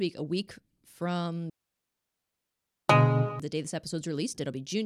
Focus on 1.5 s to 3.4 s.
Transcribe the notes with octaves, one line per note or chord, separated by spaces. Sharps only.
B2 D3 G#3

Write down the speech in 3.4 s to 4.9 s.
the day this episode's released. It'll be June